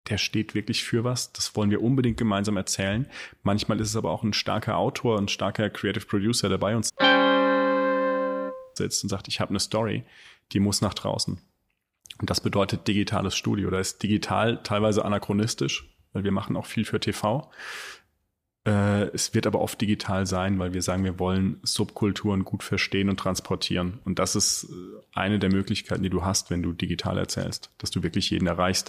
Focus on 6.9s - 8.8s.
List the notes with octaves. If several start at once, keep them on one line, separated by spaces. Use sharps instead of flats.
G3 C#4 C5 G5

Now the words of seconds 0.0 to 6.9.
der steht wirklich für was. Das wollen wir unbedingt gemeinsam erzählen. Manchmal ist es aber auch ein starker Autor, ein starker Creative Producer, der bei uns